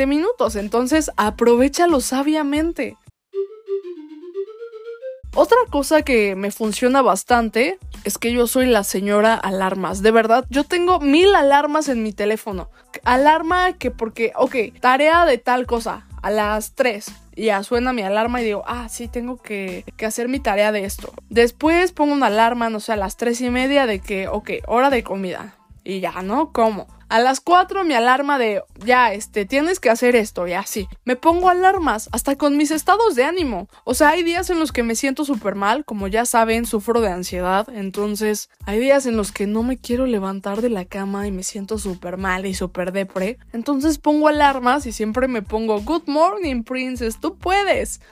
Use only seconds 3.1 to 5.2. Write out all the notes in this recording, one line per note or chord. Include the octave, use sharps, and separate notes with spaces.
G4
A4
G4
F4
D#4
D#4
F4
G4
A4
A#4
A4
A#4
C5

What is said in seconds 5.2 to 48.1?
Otra cosa que me funciona bastante es que yo soy la señora alarmas. De verdad, yo tengo mil alarmas en mi teléfono. Alarma que porque, ok, tarea de tal cosa a las 3. Ya suena mi alarma y digo, ah, sí, tengo que, que, hacer mi tarea de esto. Después pongo una alarma, no sé, a las 3 y media de que, ok, hora de comida. Y ya, ¿no? ¿Cómo? A las 4 mi alarma de ya, este, tienes que hacer esto y así. Me pongo alarmas hasta con mis estados de ánimo. O sea, hay días en los que me siento súper mal, como ya saben, sufro de ansiedad. Entonces, hay días en los que no me quiero levantar de la cama y me siento súper mal y súper depre. Entonces pongo alarmas y siempre me pongo Good morning, princess, tú puedes.